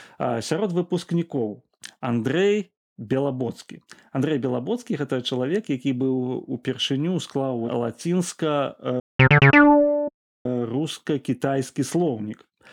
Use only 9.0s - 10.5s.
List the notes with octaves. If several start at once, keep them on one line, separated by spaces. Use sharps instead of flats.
C3
D3
C#3
D4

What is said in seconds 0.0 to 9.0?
сярод выпускнікоў Андрей белабоцкі Андрей белабоцкі гэта чалавек які быў упершыню склаў лацінска